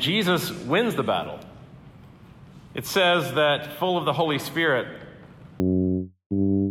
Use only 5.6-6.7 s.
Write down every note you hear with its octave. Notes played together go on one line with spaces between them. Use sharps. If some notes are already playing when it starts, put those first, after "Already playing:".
Already playing: F#2
G2